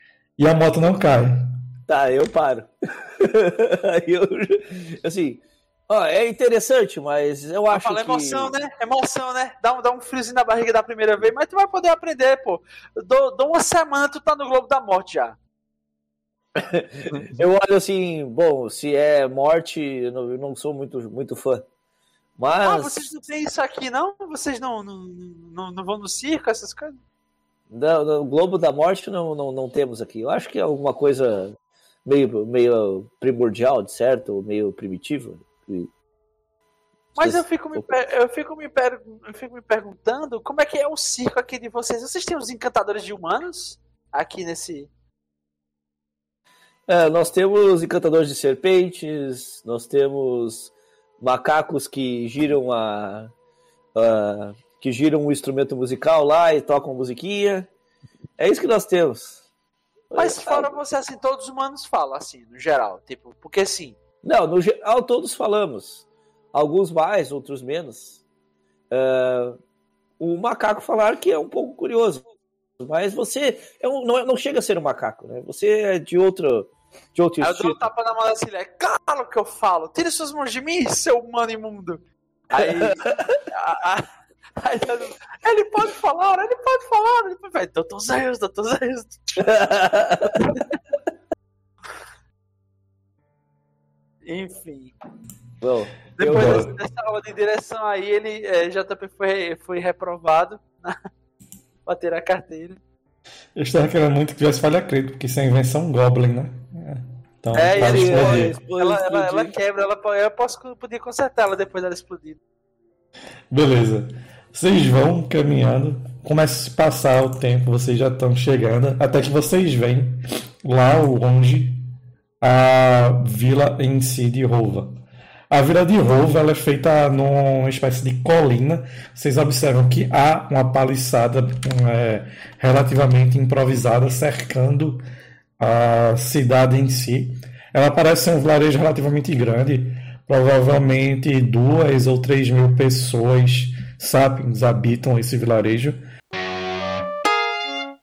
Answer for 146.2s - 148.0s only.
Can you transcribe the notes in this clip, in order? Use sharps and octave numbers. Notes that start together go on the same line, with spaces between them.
F#2 F#4
D5
G#4 A#4 F5
C#4